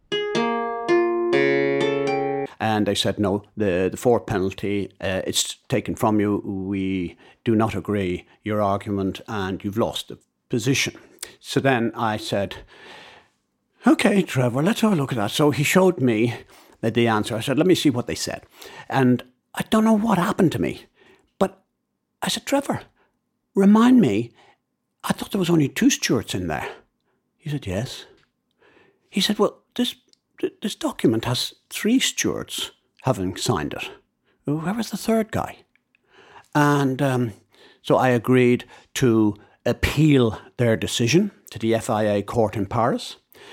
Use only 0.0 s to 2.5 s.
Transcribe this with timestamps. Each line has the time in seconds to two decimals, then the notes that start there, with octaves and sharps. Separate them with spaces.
0.12 G#4
0.35 A#3
0.88 F4
1.33 C#3
1.81 A4
2.07 G5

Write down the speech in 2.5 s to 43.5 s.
And they said, no, the, the fourth penalty, uh, it's taken from you. We do not agree your argument, and you've lost the position. So then I said, okay, Trevor, let's have a look at that. So he showed me the answer. I said, let me see what they said. And I don't know what happened to me, but I said, Trevor, remind me, I thought there was only two stewards in there. He said, Yes. He said, Well, this, this document has three stewards having signed it. Where was the third guy? And um, so I agreed to appeal their decision to the FIA court in Paris.